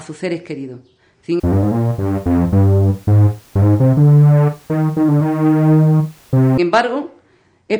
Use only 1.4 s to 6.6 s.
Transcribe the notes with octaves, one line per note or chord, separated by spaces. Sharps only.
F2
G2
G#2
A#2
G2
F2
G2
G#2
G2
G#2
C3
D3
D#3
D#3
D3
D#3
C3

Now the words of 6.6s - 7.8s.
embargo, es